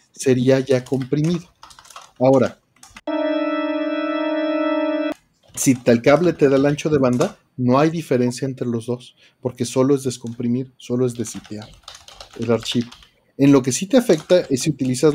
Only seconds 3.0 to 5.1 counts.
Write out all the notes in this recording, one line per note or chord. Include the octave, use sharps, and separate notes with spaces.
D4 D#4 E5